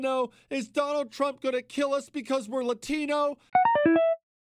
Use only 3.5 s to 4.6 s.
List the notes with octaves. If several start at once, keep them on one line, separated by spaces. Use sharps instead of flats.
F#5
A#5
D5
E4
E5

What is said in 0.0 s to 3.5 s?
know is Donald Trump going to kill us because we're Latino?